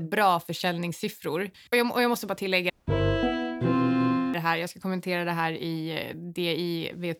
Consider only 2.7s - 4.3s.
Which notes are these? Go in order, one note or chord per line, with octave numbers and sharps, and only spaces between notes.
G1 E4 A#4 C5
B3
B2 E3 C4 F4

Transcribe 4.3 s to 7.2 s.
det här, jag ska kommentera det här i eh, DI vid ett